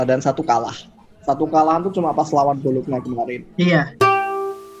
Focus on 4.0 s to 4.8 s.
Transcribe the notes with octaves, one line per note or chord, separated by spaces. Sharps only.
G4